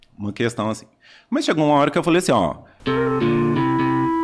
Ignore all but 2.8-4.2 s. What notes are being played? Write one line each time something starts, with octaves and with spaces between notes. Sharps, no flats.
C3 A4
A#4
A4
A#2 D3 F4
C3 E4
C3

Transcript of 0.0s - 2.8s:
uma questão assim. Mas chegou uma hora que eu falei assim, ó,